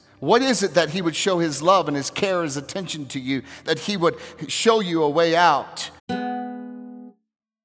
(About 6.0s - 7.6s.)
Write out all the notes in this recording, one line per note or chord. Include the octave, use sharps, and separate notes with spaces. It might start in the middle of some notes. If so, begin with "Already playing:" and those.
G#3 B3